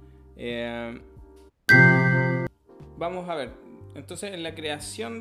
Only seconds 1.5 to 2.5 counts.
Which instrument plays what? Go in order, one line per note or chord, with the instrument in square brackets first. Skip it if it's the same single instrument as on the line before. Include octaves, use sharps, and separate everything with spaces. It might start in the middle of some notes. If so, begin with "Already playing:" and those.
[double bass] C3 F3 [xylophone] G6 B6 C7